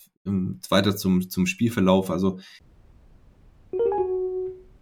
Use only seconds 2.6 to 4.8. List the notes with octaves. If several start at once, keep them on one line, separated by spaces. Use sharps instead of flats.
F#4
A#4
G4
G#5
F#4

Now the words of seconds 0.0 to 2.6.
weiter zum, zum Spielverlauf. Also